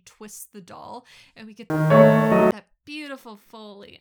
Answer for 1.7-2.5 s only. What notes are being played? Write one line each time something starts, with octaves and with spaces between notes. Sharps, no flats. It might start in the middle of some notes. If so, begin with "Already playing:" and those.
Already playing: D#3
A3 C#5
F#3 D#5